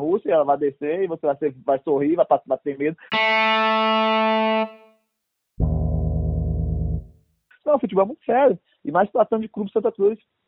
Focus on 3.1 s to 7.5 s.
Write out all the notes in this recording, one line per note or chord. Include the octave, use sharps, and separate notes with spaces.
A3
A1 D#2